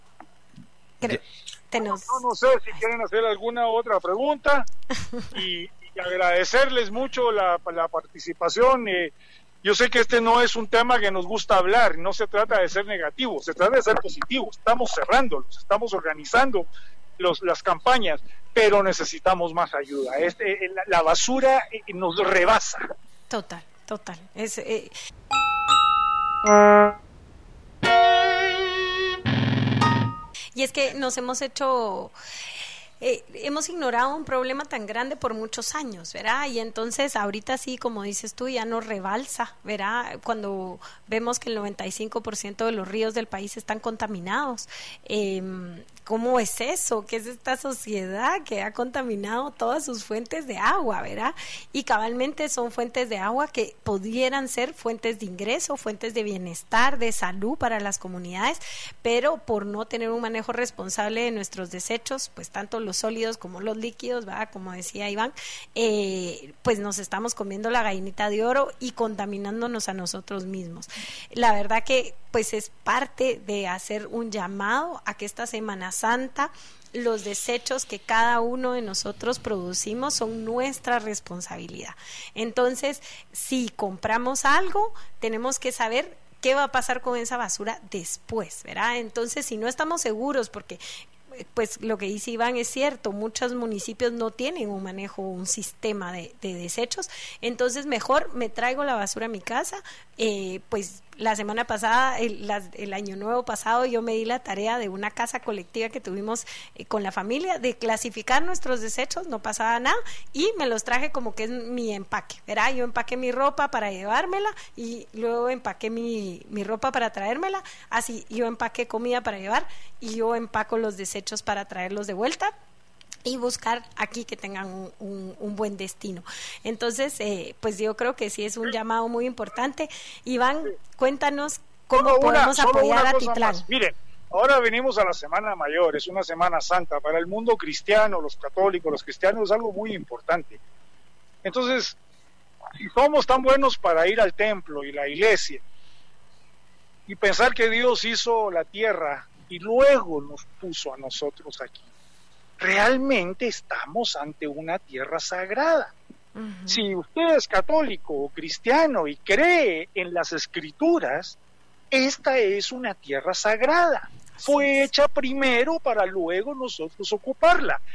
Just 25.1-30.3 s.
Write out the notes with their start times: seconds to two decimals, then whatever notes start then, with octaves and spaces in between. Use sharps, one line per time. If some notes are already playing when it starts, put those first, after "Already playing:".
25.31 G#5 E6 E7
25.68 D#6 E6 F7
26.47 G#3 C7
27.84 F#4 A#4 F5
29.26 A2 C3
29.81 A#5 D#6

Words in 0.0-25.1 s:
no, no, sé si quieren hacer alguna otra pregunta y, agradecerles mucho la, la participación. Eh, yo sé que este no es un tema que nos gusta hablar, no se trata de ser negativo, se trata de ser positivo. Estamos cerrándolos, estamos organizando los, las campañas, pero necesitamos más ayuda. Este, la, basura eh, nos rebasa. Total, total. Es, eh,